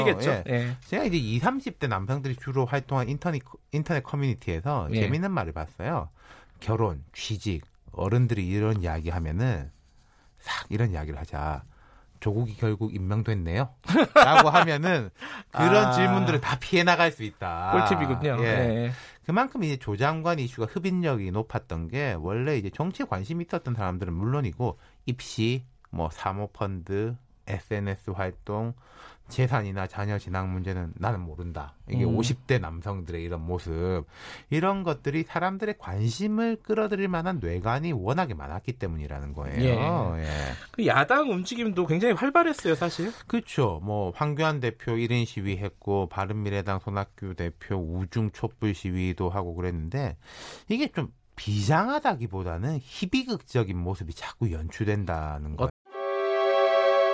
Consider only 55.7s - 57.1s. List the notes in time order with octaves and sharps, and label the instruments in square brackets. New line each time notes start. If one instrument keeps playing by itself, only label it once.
[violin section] G4 C#5 E5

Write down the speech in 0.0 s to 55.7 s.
때문이겠죠. 예. 예. 제가 이제 20, 30대 남성들이 주로 활동한 인터넷, 인터넷 커뮤니티에서 예. 재밌는 말을 봤어요. 결혼, 취직, 어른들이 이런 이야기 하면은 싹 이런 이야기를 하자. 조국이 결국 임명됐네요. 라고 하면은 그런 아, 질문들을 다 피해 나갈 수 있다. 꿀팁이군요. 예. 네. 그만큼 이제 조 장관 이슈가 흡인력이 높았던 게 원래 이제 정치에 관심이 있었던 사람들은 물론이고 입시, 뭐 사모펀드, SNS 활동, 재산이나 자녀 진학 문제는 나는 모른다. 이게 음. 50대 남성들의 이런 모습. 이런 것들이 사람들의 관심을 끌어들일 만한 뇌관이 워낙에 많았기 때문이라는 거예요. 예. 예. 그 야당 움직임도 굉장히 활발했어요, 사실. 그렇죠. 뭐 황교안 대표 1인 시위 했고 바른미래당 손학규 대표 우중 촛불 시위도 하고 그랬는데 이게 좀 비장하다기보다는 희비극적인 모습이 자꾸 연출된다는 거예요.